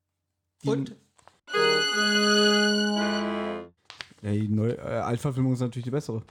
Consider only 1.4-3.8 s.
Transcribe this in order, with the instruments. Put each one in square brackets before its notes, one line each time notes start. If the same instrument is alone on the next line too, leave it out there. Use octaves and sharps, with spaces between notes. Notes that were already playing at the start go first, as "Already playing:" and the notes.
[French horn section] D#3 G3 A#4 [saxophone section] G#4 [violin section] F#6
[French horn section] G#3 [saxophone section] G#4
[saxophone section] F2 E4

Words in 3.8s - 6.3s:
Ja, die neue äh, Altverfilmung ist natürlich die bessere.